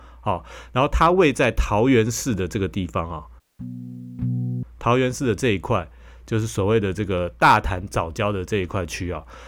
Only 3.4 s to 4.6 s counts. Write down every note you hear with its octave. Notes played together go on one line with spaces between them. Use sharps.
B2 F#3 B3
B2 F#3 B3